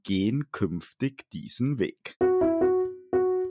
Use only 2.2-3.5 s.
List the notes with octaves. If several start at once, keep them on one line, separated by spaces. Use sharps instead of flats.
F#4
E4
F#4
F#4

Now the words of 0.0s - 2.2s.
gehen künftig diesen Weg.